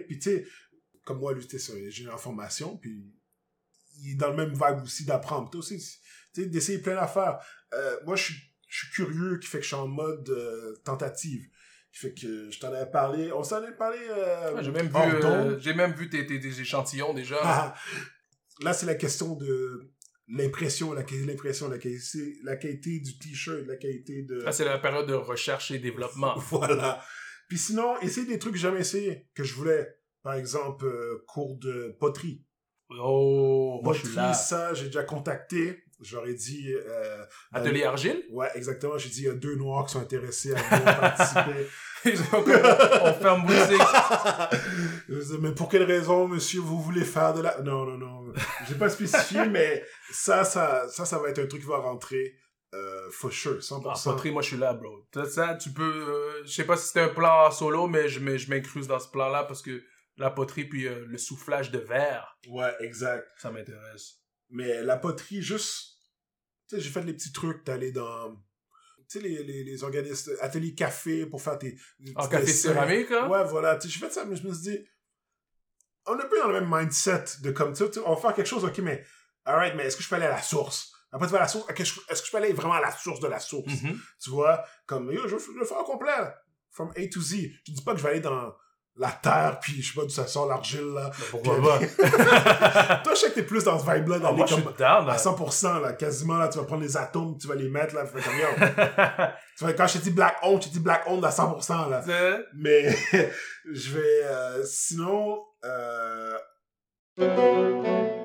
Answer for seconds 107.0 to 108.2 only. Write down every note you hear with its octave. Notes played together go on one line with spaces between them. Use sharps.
B2 F#3 C4
B3
B2 F#3
B2 F#3 A3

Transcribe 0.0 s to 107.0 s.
Puis tu sais, comme moi, lui, c'était sur ingénieur en formation, puis il est dans le même vibe aussi d'apprendre. Aussi, tu sais, d'essayer plein d'affaires. Euh, moi, je suis, je suis curieux, qui fait que je suis en mode euh, tentative. Qui fait que je t'en avais parlé, on s'en avait parlé. Euh, Ouais, j'ai même vu, euh, j'ai même vu tes, tes, tes échantillons déjà. Ah, Là, c'est la question de l'impression, la l'impression, la qualité, la qualité du t-shirt, la qualité de... Là, c'est la période de recherche et développement. Voilà. Puis sinon, essayer des trucs que j'ai jamais essayé, que je voulais. Par exemple, euh, cours de poterie. Oh, moi je suis Poterie, là. ça, j'ai déjà contacté. J'aurais dit... Euh, Atelier argile? Ouais, exactement. J'ai dit, il y a deux Noirs qui sont intéressés à participer. Ils ont comme- on ferme boutique. Mais pour quelle raison, monsieur, vous voulez faire de la... Non, non, non. J'ai pas spécifié, mais ça, ça, ça, ça va être un truc qui va rentrer euh, for sure, 100%. En poterie, moi je suis là, bro. Ça, ça, tu peux. euh, je sais pas si c'était un plan solo, mais je m'in- je m'incruse dans ce plan-là parce que la poterie puis euh, le soufflage de verre, Ouais, exact. ça m'intéresse. Mais la poterie, juste... Tu sais, j'ai fait des petits trucs, d'aller dans... Tu sais, les, les, les organismes, ateliers café pour faire tes... En petits café céramique, hein? Ouais, voilà. Tu sais, j'ai fait ça, mais je me suis dit... On est un peu dans le même mindset de comme, tu sais, tu sais, on va faire quelque chose, ok, mais... Alright, mais est-ce que je peux aller à la source? Après, tu vas à la source, je- est-ce que je peux aller vraiment à la source de la source? Mhm. Tu vois, comme, yo, je, veux- je veux faire un complet. From A to Z. Je dis pas que je vais aller dans la terre, puis je sais pas ça sort l'argile, là. Mais pourquoi pas? Toi, je sais que t'es plus dans ce vibe-là, Ah, d'aller moi je suis comme down. à là. 100%, là, quasiment, là, tu vas prendre les atomes, tu vas les mettre, là, fait comme, tu vas, quand je te dis black owned, je te dis black owned à 100%, là. Mais, je vais, euh, sinon, euh,